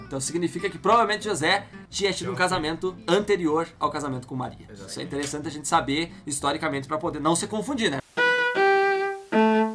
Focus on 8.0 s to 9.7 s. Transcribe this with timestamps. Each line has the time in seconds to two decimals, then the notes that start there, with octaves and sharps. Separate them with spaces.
8.17 B4
8.55 G4
9.32 A3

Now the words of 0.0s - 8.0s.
Então significa que provavelmente José tinha tido um casamento anterior ao casamento com Maria. Isso é interessante a gente saber historicamente pra poder não se confundir, né?